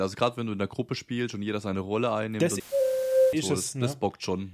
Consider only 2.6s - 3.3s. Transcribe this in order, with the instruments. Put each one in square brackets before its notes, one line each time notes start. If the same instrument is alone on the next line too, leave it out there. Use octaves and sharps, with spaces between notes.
[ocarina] C#5
C5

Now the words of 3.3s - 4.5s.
ist so, es, das, ne? das bockt schon.